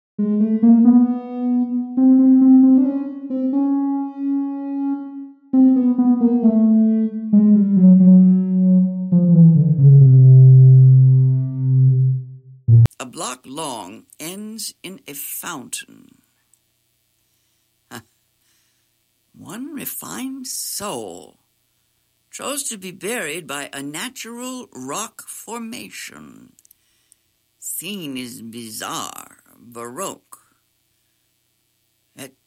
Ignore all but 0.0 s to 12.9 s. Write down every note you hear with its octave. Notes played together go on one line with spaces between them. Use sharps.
G#3
A3
A#3
B3
C4
C4
C4
C4
D4
C#4
C4
C#4
C4
B3
B3
A#3
A3
G#3
G3
F#3
F#3
F3
F3
E3
D3
C#3
C3
A#2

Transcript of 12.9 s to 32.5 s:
a block long, ends in a fountain. One refined soul chose to be buried by a natural rock formation. Scene is bizarre, baroque, yet